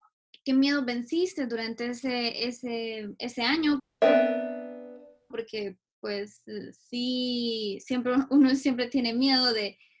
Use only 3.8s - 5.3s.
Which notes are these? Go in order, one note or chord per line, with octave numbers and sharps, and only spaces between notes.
B3 C4 D4 A#4 E5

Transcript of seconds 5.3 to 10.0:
Porque pues sí, siempre, uno siempre tiene miedo de,